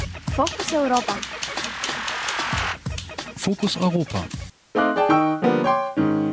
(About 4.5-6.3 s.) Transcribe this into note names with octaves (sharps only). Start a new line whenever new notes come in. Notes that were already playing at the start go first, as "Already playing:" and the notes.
A3 C4 D#4 F5 D6 F#6
G#4 D5 G5 A5
D#3 D#4 G5 C#6 E6
D3 F3 G3 A#3 B3
C#5 G5 C6 D6
G#2 D#3 C#4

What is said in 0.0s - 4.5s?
Focus Europa. Fokus Europa.